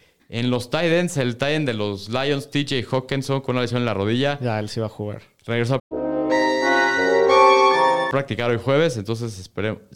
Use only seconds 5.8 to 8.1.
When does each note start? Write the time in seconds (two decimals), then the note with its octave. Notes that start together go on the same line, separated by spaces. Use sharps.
5.92 D2 C4 D#4
6.30 C3 A#5 B6
6.62 C#4 F4 F#6
6.97 F#2 C#4 G4
7.28 C4 A5 C#6 D6
7.73 C#3 E3 A#5 A6